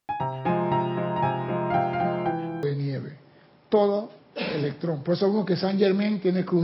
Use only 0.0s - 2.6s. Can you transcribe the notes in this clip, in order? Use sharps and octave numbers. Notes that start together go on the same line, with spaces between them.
G#5
C3 A#5
F3 G#3 G#5
C3 A#5
F3 G#3
A#5
C3 G#5
F3 G#3
F5
C3 G5
F5
F3 G#3 G5
E3 G5